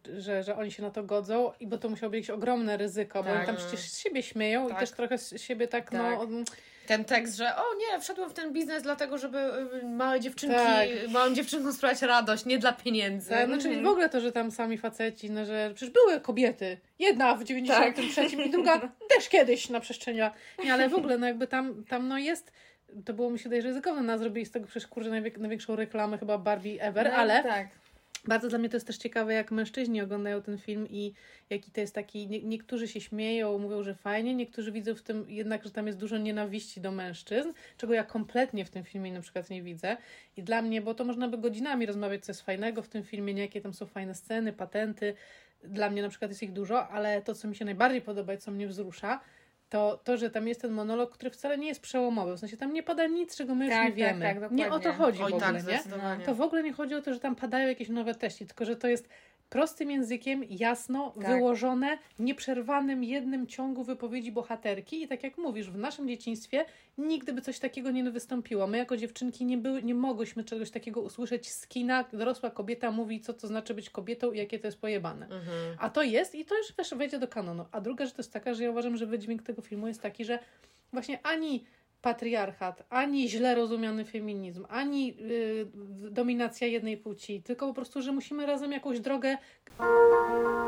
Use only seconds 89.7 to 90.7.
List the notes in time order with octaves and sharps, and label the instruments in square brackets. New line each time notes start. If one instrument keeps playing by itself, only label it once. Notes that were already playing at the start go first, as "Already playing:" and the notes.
[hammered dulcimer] A#3 F4 A#4
A#3
F4 G#4
A#3
F4 G#4